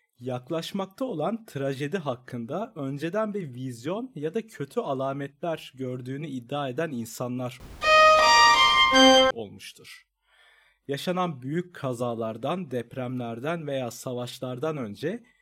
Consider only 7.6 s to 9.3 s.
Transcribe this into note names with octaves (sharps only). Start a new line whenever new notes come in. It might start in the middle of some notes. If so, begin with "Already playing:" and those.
D#5
A#5 D6
C6
C4 G6